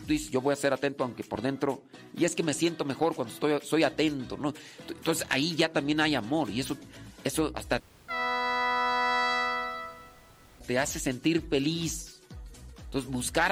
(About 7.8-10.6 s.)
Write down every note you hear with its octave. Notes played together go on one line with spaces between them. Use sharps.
B3 E5